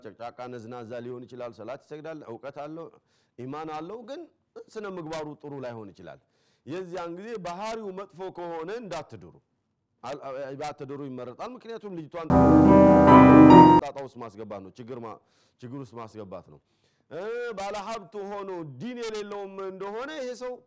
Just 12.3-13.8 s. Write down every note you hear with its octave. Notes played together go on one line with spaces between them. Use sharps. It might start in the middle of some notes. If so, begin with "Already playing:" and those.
Already playing: E2 C3 G3
D#3
G3
E2
C3 B5
D#3
F3 A#5